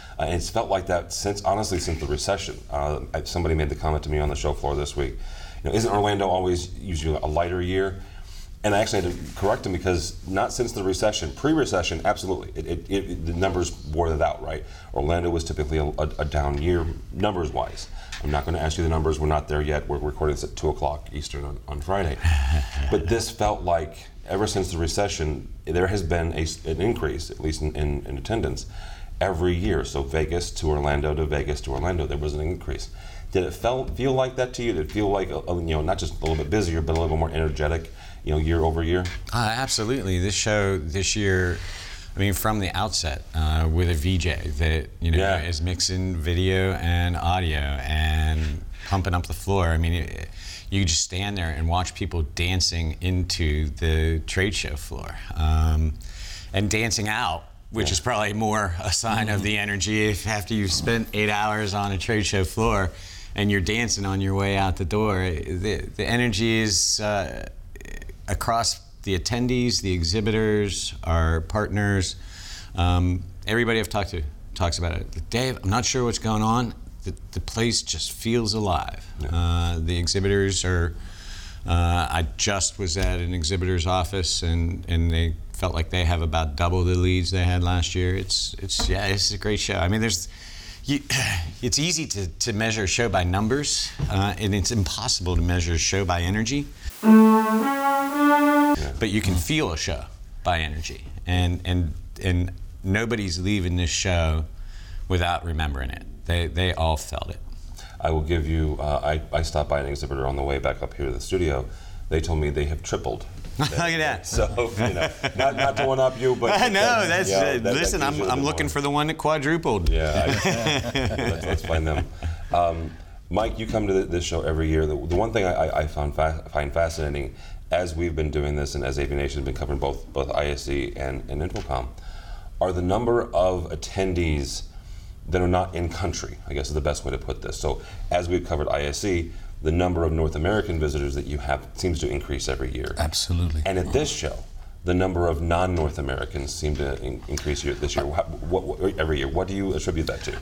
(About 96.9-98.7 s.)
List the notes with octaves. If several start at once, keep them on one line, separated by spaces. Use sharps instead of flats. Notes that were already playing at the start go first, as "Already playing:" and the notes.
A3
C#4
D4